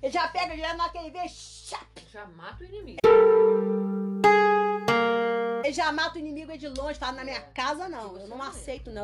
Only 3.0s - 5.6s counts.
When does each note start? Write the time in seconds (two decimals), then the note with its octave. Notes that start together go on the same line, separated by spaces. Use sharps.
3.04 G3 A4 A#4
4.24 G#4
4.88 A#3